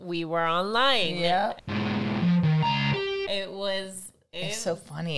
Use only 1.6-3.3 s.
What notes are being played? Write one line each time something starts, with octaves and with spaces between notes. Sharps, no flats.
G#2 B2
F3
D#3
C#2 A#5
G4